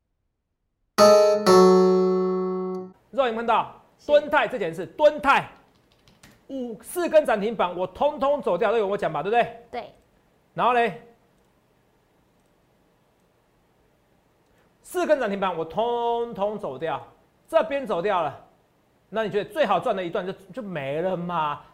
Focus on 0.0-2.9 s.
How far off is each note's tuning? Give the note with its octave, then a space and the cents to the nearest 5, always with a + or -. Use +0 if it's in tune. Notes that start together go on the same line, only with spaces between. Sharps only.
G#3 +0 A4 +0
F#3 +0 A4 +0